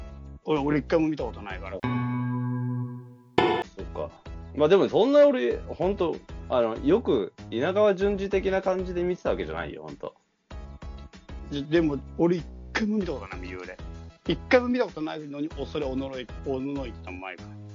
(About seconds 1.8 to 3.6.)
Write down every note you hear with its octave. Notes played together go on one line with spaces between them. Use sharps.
B2
F4 F#4 A4 B4